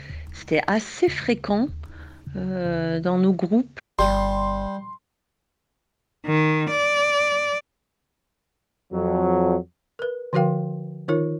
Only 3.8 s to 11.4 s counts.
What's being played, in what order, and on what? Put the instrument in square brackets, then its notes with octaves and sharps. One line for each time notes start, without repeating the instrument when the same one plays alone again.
[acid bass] G1 [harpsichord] G3 [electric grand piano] C6
[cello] D#3
D5
[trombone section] F2 F#3
[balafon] A#4 B4
D3 F3 F#4 A#4 F5 G5
D#3 D#4 F4 A#4 C#5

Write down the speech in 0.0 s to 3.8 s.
c'était assez fréquent euh, dans nos groupes